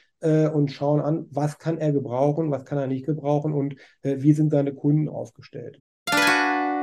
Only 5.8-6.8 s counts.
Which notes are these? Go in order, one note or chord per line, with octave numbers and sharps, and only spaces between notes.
D4 F#4 B4 F5 G#5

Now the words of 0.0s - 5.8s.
äh, und schauen an, was kann er gebrauchen, was kann er nicht gebrauchen und äh, wie sind seine Kunden aufgestellt.